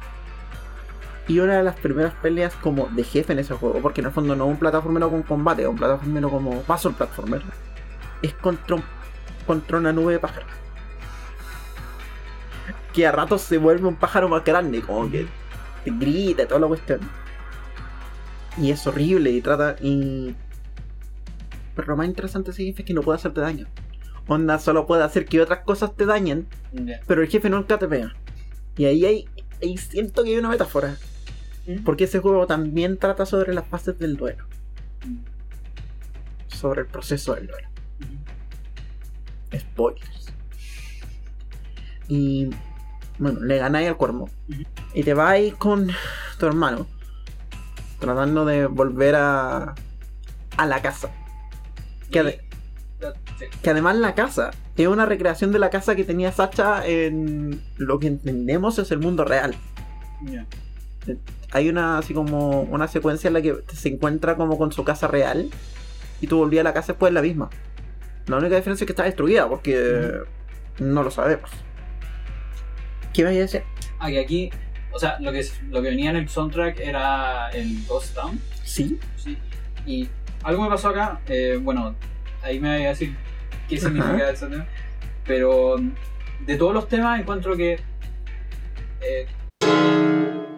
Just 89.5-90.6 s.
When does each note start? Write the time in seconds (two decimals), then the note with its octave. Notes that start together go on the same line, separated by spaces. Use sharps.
89.61 D3 F3 D#4 G#4 E5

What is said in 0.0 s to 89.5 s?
Y una de las primeras peleas como de jefe en ese juego, porque en el fondo no es un plataformero con combate, es un plataformero como paso el plataformero, es contra, contra una nube de pájaros. Que a ratos se vuelve un pájaro más grande, como que te grita y toda la cuestión. Y es horrible y trata. Y... Pero lo más interesante de ese jefe es que no puede hacerte daño. Onda solo puede hacer que otras cosas te dañen, pero el jefe nunca te pega. Y ahí hay, ahí siento que hay una metáfora. Porque ese juego también trata sobre las fases del duelo. Sobre el proceso del duelo. Spoilers. Y bueno, le ganáis al cuervo. Y te vais con tu hermano. Tratando de volver a, a la casa. Que, que además la casa es una recreación de la casa que tenía Sacha en lo que entendemos es el mundo real. Ya. Hay una así como una secuencia en la que se encuentra como con su casa real y tú volvías a la casa después de la misma. La única diferencia es que está destruida porque no lo sabemos. ¿Qué vais a decir? Ah, que aquí, o sea, lo que, lo que venía en el soundtrack era el Ghost Town. Sí. Sí. Y algo me pasó acá, eh, bueno, ahí me voy a decir qué significa ese tema. Pero de todos los temas encuentro que eh,